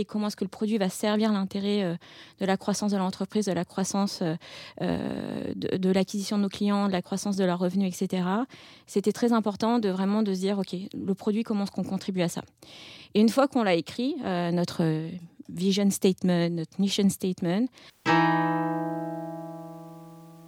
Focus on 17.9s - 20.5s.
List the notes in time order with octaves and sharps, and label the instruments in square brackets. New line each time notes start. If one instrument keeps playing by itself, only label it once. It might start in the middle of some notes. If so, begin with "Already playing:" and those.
[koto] E3 D#4 E4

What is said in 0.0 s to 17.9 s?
et comment est-ce que le produit va servir l'intérêt euh, de la croissance de l'entreprise, de la croissance euh, euh, de, de l'acquisition de nos clients, de la croissance de leurs revenus, etc., c'était très important de vraiment de se dire, OK, le produit, comment est-ce qu'on contribue à ça? Et une fois qu'on l'a écrit, euh, notre vision statement, notre mission statement,